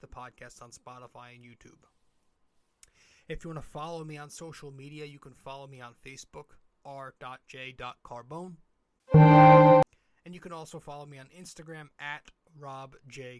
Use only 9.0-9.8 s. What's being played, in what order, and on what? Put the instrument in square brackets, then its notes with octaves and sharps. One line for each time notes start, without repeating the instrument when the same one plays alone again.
[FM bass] D#3 [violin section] D4 C5 G5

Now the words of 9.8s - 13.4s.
And you can also follow me on Instagram at Rob J.